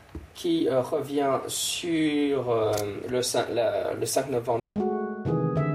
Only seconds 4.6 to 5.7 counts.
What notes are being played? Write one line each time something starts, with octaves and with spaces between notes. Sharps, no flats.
G#3 A3 F#4
C3 D#3 E3 G#4
D3 E5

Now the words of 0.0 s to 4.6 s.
qui euh, revient sur euh, le, 5, le 5 novembre